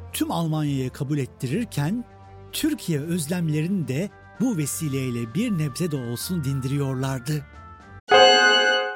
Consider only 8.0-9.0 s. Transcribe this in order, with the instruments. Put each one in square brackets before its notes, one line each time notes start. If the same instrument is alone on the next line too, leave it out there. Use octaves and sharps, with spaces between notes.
[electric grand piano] G#4 C5 [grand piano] F#5 [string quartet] F#6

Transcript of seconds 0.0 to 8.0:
tüm Almanya'ya kabul ettirirken Türkiye özlemlerini de bu vesileyle bir nebze de olsun dindiriyorlardı.